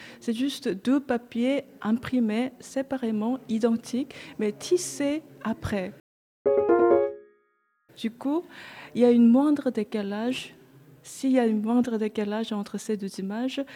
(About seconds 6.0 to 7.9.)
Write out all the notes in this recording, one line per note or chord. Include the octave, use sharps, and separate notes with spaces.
G#4 C#5
G#4
F4 A#4
F4 A#4
G#4 C#5